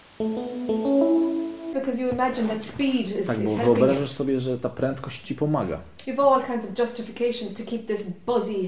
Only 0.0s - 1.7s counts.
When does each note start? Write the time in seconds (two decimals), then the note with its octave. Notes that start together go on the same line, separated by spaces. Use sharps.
0.20 A3
0.37 B3
0.69 A3
0.85 C#4
1.01 E4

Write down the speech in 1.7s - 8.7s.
because you imagine that speed is, Tak, is bo you. wyobrażasz sobie, że ta prędkość ci pomaga. You've all kinds of justifications to keep this buzzy